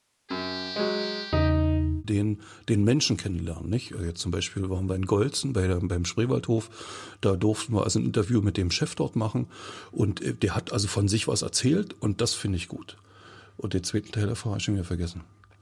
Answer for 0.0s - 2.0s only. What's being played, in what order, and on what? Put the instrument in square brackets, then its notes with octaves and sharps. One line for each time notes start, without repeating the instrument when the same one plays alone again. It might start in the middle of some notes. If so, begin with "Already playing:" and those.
[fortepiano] F#2 [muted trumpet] G4
[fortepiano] F#3 G#3
[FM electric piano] E2 C#3 [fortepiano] D#4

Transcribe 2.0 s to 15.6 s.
den, den Menschen kennenlernen. Nicht? Jetzt zum Beispiel waren wir in Golzen bei der, beim Spreewaldhof, da durften wir also ein Interview mit dem Chef dort machen und der hat also von sich was erzählt erzählt und das finde ich gut. Und den zweiten Teil davor habe ich schon wieder vergessen.